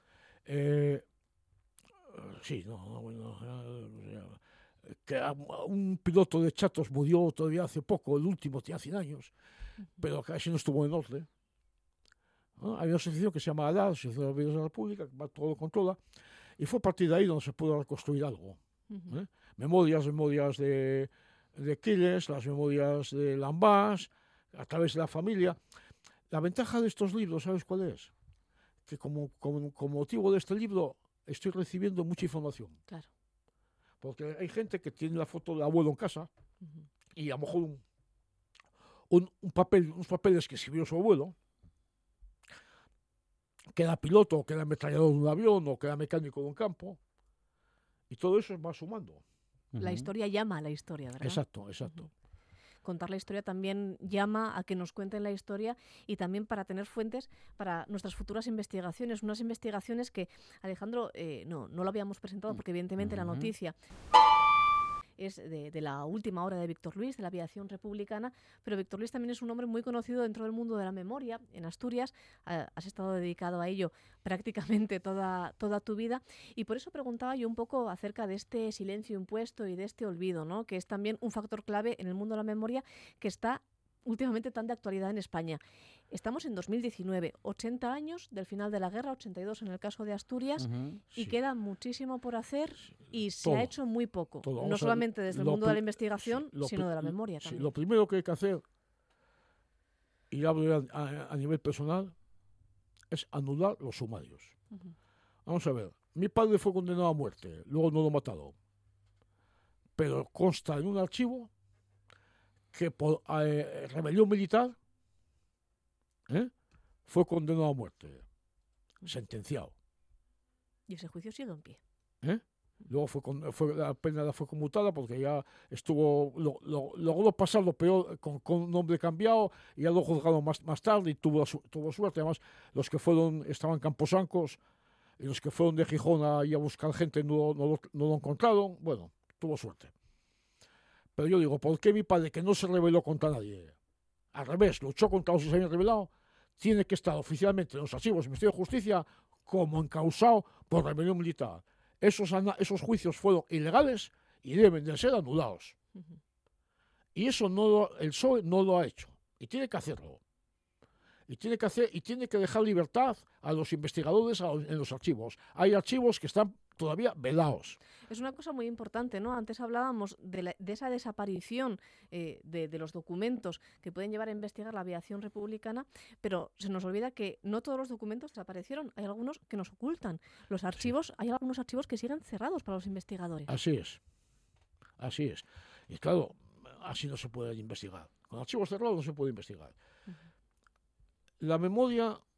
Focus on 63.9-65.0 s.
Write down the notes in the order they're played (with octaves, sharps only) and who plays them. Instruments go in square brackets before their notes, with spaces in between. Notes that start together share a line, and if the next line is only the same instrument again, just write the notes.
[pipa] A5 B5 C6 [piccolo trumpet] D6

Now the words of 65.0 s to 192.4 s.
es de, de la última hora de Víctor Luis, de la aviación republicana, pero Víctor Luis también es un hombre muy conocido dentro del mundo de la memoria. En Asturias has estado dedicado a ello prácticamente toda, toda tu vida y por eso preguntaba yo un poco acerca de este silencio impuesto y de este olvido, ¿no? que es también un factor clave en el mundo de la memoria que está últimamente tan de actualidad en España. Estamos en 2019, 80 años del final de la guerra, 82 en el caso de Asturias, y Sí. queda muchísimo por hacer y se todo, ha hecho muy poco. No solamente desde el mundo de la investigación, sí, sino de la memoria sí, también. lo primero que hay que hacer, y hablo a, a- a nivel personal, es anular los sumarios. Vamos a ver, mi padre fue condenado a muerte, luego no lo mataron. Pero consta en un archivo que por eh, rebelión militar ¿eh? fue condenado a muerte, sentenciado. Y ese juicio sigue en pie. ¿eh? Luego fue, con- fue la pena fue conmutada porque ya estuvo lo, lo- logró pasar lo peor con, con nombre cambiado y ya lo juzgaron más, más tarde y tuvo, tuvo suerte. Además, los que fueron estaban en Camposancos y los que fueron de Gijón a buscar gente no, no, lo- no lo encontraron. Bueno, tuvo suerte. Pero yo digo, ¿por qué mi padre, que no se rebeló contra nadie, al revés, luchó contra los que se habían rebelado, tiene que estar oficialmente en los archivos del Ministerio de Justicia como encausado por rebelión militar? Esos, esos juicios fueron ilegales y deben de ser anulados. Y eso no lo- el PSOE no lo ha hecho. Y tiene que hacerlo. Y tiene que hacer y tiene que dejar libertad a los investigadores a en los archivos. Hay archivos que están todavía velados. Es una cosa muy importante, ¿no? Antes hablábamos de, la- de esa desaparición eh, de, de los documentos que pueden llevar a investigar la aviación republicana, pero se nos olvida que no todos los documentos desaparecieron. Hay algunos que nos ocultan. Los archivos, hay algunos archivos que siguen cerrados para los investigadores. Así es. Así es. Y claro, así no se puede investigar. Con archivos cerrados no se puede investigar. La memoria,